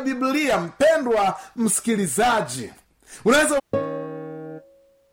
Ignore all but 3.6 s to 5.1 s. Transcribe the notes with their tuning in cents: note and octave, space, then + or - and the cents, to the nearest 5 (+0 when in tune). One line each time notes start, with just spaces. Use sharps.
D#3 +25 C#4 +0 C#5 -15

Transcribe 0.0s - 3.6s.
biblia mpendwa msikilizaji. Unaweza